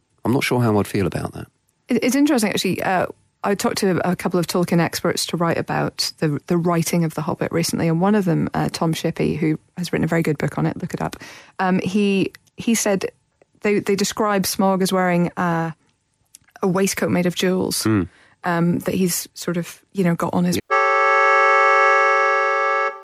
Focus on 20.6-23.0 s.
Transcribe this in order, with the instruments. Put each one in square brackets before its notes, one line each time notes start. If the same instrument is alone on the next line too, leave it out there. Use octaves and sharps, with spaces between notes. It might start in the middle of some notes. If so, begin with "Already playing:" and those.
[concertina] G4 A4 C#5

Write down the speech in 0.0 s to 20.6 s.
I'm not sure how I'd feel about that. It's interesting, actually. Uh, I talked to a couple of Tolkien experts to write about the the writing of The Hobbit recently, and one of them, uh, Tom Shippey, who has written a very good book on it, look it up. Um, he he said they they describe Smaug as wearing uh, a waistcoat made of jewels. Um, that he's sort of you know got on his Hmm.